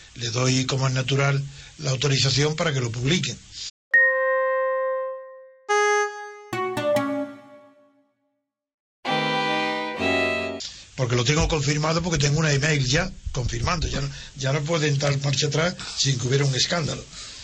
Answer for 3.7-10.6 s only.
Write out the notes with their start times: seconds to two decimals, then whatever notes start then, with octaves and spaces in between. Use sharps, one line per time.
3.94 C5 A#6
5.69 G#4
6.53 F#4
6.77 D4
6.96 C#4
9.05 D#3 A3 C4 G4 B4
9.46 D#4
9.97 F#2 A#3 G4 D#5 E5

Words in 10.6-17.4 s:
Porque lo tengo confirmado porque tengo una email ya confirmando. Ya no, ya no pueden dar marcha atrás sin que hubiera un escándalo.